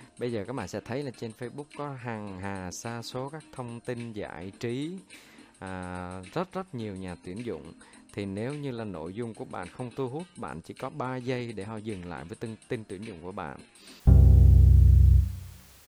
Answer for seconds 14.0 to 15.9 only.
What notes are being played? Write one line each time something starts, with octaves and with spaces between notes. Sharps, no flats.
C2 F#2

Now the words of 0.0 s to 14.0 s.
bây giờ các bạn sẽ thấy là trên Facebook có hàng hà xa số các thông tin giải trí à, rất rất nhiều nhà tuyển dụng. Thì nếu như là nội dung của bạn không thu hút bạn chỉ có 3 giây để họ dừng lại với tin, tin tuyển dụng của bạn.